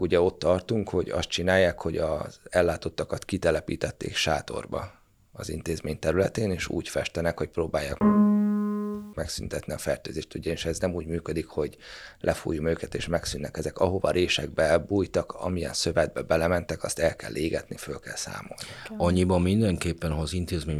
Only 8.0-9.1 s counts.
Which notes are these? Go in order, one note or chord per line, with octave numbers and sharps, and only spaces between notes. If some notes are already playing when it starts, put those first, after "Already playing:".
G#3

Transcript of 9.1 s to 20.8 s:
megszüntetni a fertőzést, ugyanis ez nem úgy működik, hogy lefújjuk őket, és megszűnnek ezek. Ahova résekbe elbújtak, amilyen szövetbe belementek, azt el kell égetni, föl kell számolni. Annyiban mindenképpen, ha az intézmény